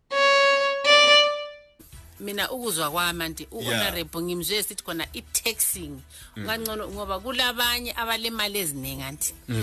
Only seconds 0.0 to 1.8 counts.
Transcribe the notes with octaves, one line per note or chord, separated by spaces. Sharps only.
C#5
D5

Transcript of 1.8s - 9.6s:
mina ukuzwa kwami anti u-honorable ngimzwe sithi khona i-taxing. Ungangcono ngoba kulabanye abalemali eziningi anti.